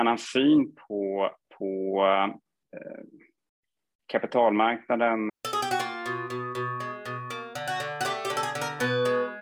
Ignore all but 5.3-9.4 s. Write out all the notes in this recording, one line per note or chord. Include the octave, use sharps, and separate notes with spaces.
A4
G#4
G4
F#4
A#3 F4
B2
B2
B2
G#3
B2
A#3
D3
F#4
D3
F#4
A3 G4
G4
D3
A4
G#4
D3
A#4
B2 B4
G#3